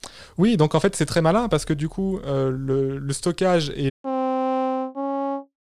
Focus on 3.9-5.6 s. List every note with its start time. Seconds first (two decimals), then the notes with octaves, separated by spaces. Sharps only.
4.06 C4
4.96 C#4